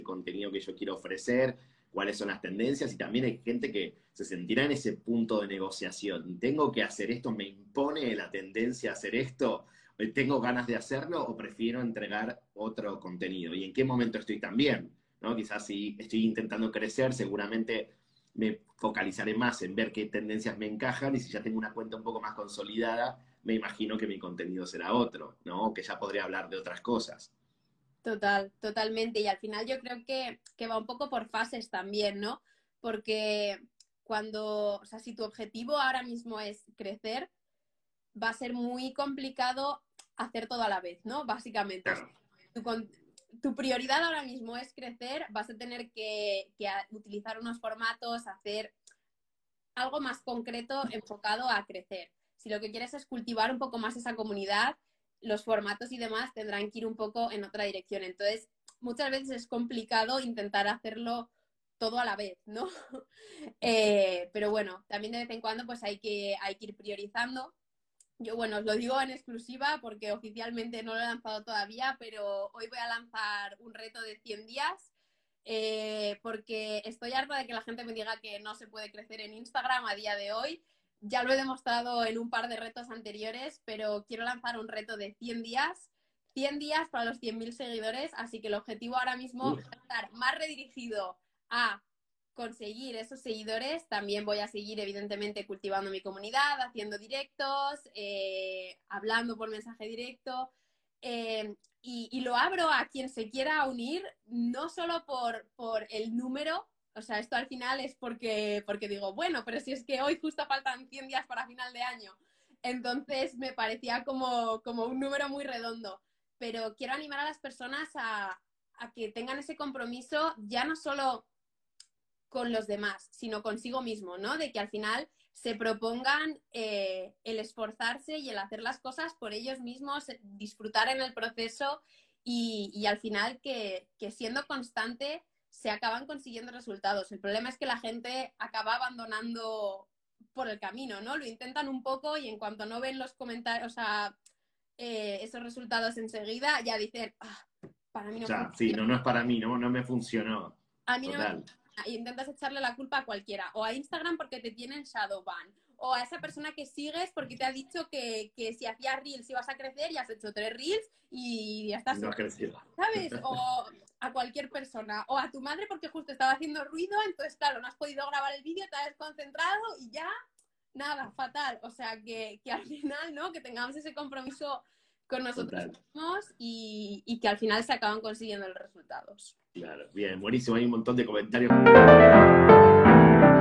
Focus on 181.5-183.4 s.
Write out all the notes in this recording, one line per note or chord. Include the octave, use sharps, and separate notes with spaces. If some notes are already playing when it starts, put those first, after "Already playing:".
Already playing: C3 G3 A#3
A#4
E2 E3 A3 C4 C5
D5
E5
F2 C3 F3
G2 D3 A3 A4
D2 C3 E3 A#3
C3 G3 D4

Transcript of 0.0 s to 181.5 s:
contenido que yo quiero ofrecer, cuáles son las tendencias y también hay gente que se sentirá en ese punto de negociación. Tengo que hacer esto, me impone la tendencia a hacer esto, tengo ganas de hacerlo o prefiero entregar otro contenido. ¿Y en qué momento estoy también? ¿no? Quizás si estoy intentando crecer, seguramente me focalizaré más en ver qué tendencias me encajan y si ya tengo una cuenta un poco más consolidada, me imagino que mi contenido será otro, ¿no? Que ya podría hablar de otras cosas. Total, totalmente. Y al final yo creo que, va un poco por fases también, ¿no? Porque cuando, o sea, si tu objetivo ahora mismo es crecer, va a ser muy complicado hacer todo a la vez, ¿no? Básicamente. Tu, prioridad ahora mismo es crecer, vas a tener que, que utilizar unos formatos, hacer algo más concreto enfocado a crecer. Si lo que quieres es cultivar un poco más esa comunidad, los formatos y demás tendrán que ir un poco en otra dirección. Entonces, muchas veces es complicado intentar hacerlo todo a la vez, ¿no? Eh, pero bueno, también de vez en cuando pues hay que, hay que ir priorizando. Yo, bueno, os lo digo en exclusiva porque oficialmente no lo he lanzado todavía, pero hoy voy a lanzar un reto de 100 días eh, porque estoy harta de que la gente me diga que no se puede crecer en Instagram a día de hoy ya lo he demostrado en un par de retos anteriores, pero quiero lanzar un reto de 100 días. 100 días para los 100.000 seguidores, así que el objetivo ahora mismo es estar más redirigido a conseguir esos seguidores, también voy a seguir, evidentemente, cultivando mi comunidad, haciendo directos, eh, hablando por mensaje directo. Eh, y, lo abro a quien se quiera unir, no solo por, por el número, o sea, esto al final es porque, porque digo, bueno, pero si es que hoy justo faltan 100 días para final de año. Entonces me parecía como, como un número muy redondo. Pero quiero animar a las personas a, que tengan ese compromiso ya no solo con los demás, sino consigo mismo, ¿no? De que al final se propongan eh, el esforzarse y el hacer las cosas por ellos mismos, disfrutar en el proceso y, al final que, siendo constante se acaban consiguiendo resultados. El problema es que la gente acaba abandonando por el camino, ¿no? Lo intentan un poco y en cuanto no ven los comentarios, o sea, eh, esos resultados enseguida, ya dicen, ah, para mí no. sí, no, no es para mí, no, no me funcionó. A mí no y intentas echarle la culpa a cualquiera, o a Instagram porque te tienen shadow ban, o a esa persona que sigues porque te ha dicho que, si hacías reels ibas a crecer y has hecho tres reels y ya estás. No has crecido. ¿Sabes? O a cualquier persona, o a tu madre porque justo estaba haciendo ruido, entonces claro, no has podido grabar el vídeo, te has desconcentrado y ya, nada, fatal. O sea, que, que al final, ¿no? Que tengamos ese compromiso con nosotros mismos y, que al final se acaban consiguiendo los resultados. Claro, bien, buenísimo. Hay un montón de comentarios.